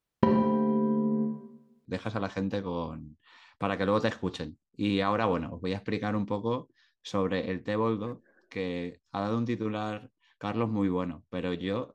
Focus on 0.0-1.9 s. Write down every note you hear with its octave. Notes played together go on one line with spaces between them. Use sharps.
D3 A3 A#3 G4 C5 B5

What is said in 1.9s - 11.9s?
dejas a la gente con para que luego te escuchen. Y ahora, bueno, os voy a explicar un poco sobre el té boldo, que ha dado un titular, Carlos, muy bueno, pero yo